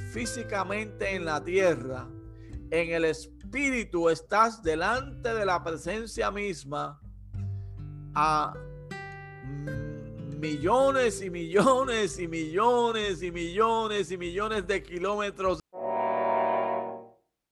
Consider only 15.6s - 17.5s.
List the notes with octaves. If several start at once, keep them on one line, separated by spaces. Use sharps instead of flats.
A1 G2 A#2 D#3 E3 F#3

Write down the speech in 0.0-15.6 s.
físicamente en la tierra, en el espíritu estás delante de la presencia misma a millones y millones y millones y millones y millones de kilómetros